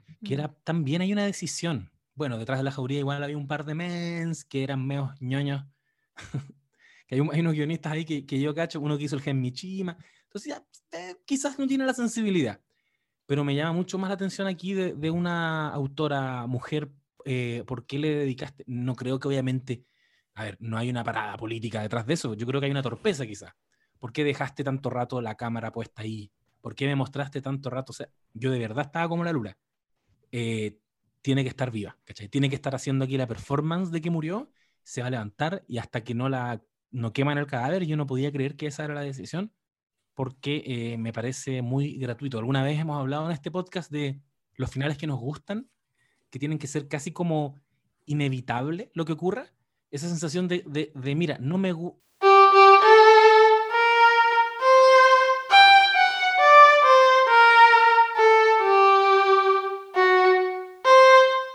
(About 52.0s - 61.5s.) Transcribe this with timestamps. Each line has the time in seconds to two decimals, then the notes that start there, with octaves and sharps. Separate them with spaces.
52.23 G4
52.53 G4
52.82 A4
53.71 A#4
54.61 C5
55.51 G5
55.94 F#5
56.39 D5
56.84 C5
57.28 A#4
58.17 A4
58.62 G4
59.96 F#4
60.85 C5